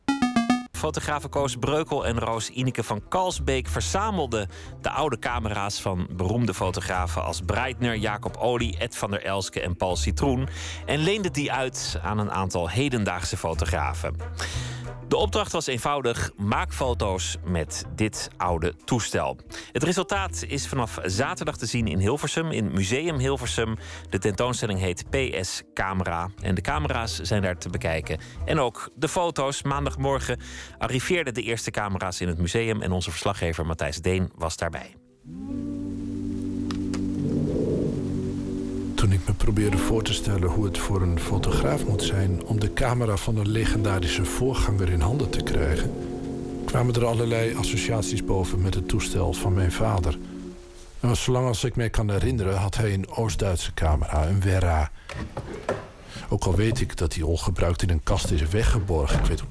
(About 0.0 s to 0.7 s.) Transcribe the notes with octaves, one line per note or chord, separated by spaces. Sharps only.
C#4
B3
A#3
B3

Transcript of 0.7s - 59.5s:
Fotografen Koos Breukel en Roos Ineke van Kalsbeek verzamelden de oude camera's van beroemde fotografen als Breitner, Jacob Olie, Ed van der Elske en Paul Citroen en leenden die uit aan een aantal hedendaagse fotografen. De opdracht was eenvoudig: maak foto's met dit oude toestel. Het resultaat is vanaf zaterdag te zien in Hilversum, in Museum Hilversum. De tentoonstelling heet PS Camera. En de camera's zijn daar te bekijken. En ook de foto's. Maandagmorgen arriveerden de eerste camera's in het museum. En onze verslaggever Matthijs Deen was daarbij. Probeerde voor te stellen hoe het voor een fotograaf moet zijn om de camera van een legendarische voorganger in handen te krijgen, kwamen er allerlei associaties boven met het toestel van mijn vader. En zolang als ik mij kan herinneren, had hij een Oost-Duitse camera, een Werra. Ook al weet ik dat die ongebruikt in een kast is weggeborgen, ik weet ook